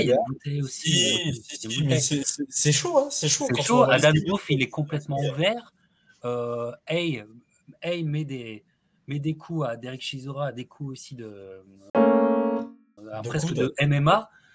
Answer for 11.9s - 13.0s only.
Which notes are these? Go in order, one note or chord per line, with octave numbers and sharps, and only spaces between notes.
A3 A#3 C#4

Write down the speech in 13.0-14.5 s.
presque de MMA,